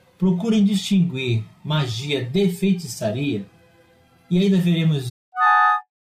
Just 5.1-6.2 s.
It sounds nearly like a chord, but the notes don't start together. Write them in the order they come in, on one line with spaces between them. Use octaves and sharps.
F#5 D#6 A5 G#5